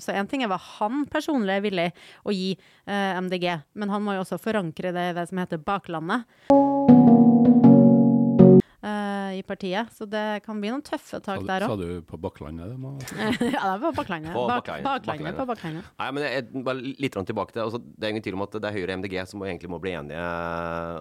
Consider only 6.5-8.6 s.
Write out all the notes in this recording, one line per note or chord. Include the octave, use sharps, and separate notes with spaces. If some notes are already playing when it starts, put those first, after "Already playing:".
Already playing: C#4
D#3 F#3 A#3 B3
A#3
B3
C#3 F#3 A#3 C#4
C#3 F#3 A#3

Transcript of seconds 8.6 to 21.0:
Eh, I partiet, så det kan bli noen tøffe tak der òg. sa du på Bakklandet? Ja, det var baklandet. På Bak, baklandet. baklandet på baklandet. Nei, men jeg, bare litt tilbake til altså, Det er ingen tvil om at det er Høyre og MDG som egentlig må bli enige